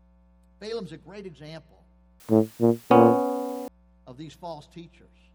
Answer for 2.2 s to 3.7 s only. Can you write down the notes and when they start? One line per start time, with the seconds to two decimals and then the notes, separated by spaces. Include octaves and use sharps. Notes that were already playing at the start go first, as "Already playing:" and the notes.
2.30 A2
2.61 A#2
2.91 A#2 B3 C#4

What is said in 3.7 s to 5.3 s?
of these false teachers